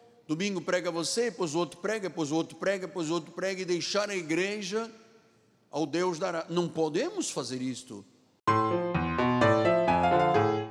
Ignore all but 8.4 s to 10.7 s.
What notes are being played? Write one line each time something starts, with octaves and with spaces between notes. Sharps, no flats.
A2 C6
F3
E2
B2
A2 D5
F3 E5
F2 G#5
F5
D3 F3
F5
A2 G#4